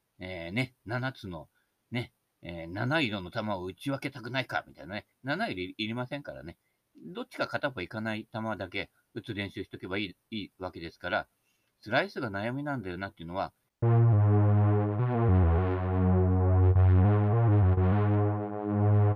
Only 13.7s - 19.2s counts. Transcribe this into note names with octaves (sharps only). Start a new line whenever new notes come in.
A#2
G#2
B2
A#2
F#2
E2
F#2
F#2
G#2
A#2
G#2
F#2
F#2
G#2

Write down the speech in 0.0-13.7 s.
えー、ね、7つの、ね、えー、7色の球を打ち分けたくないか、みたいなね、7色いりませんからね、どっちか片方いかない球だけ打つ練習しとけばいいいいわけですから、スライスが悩みなんだよなっていうのは、